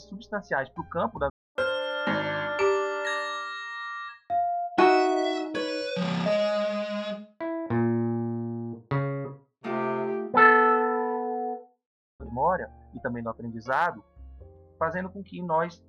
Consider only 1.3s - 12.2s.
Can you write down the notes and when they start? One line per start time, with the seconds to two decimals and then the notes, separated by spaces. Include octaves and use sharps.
1.58 D4 C5 F6
2.07 G#1 D#4
2.59 G4 A#5 D6
3.05 G#6 A#6
4.30 F5
4.78 D#4 F#4 D#5 E5 G#5
5.55 B4 C#5
5.96 F3 G#3
6.26 G#3 D#5
7.41 E4
7.70 A#2
8.91 C#3
9.64 C3 A3 D#4 F4 G4
10.34 B3 A4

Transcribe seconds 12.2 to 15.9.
memória e também do aprendizado, fazendo com que nós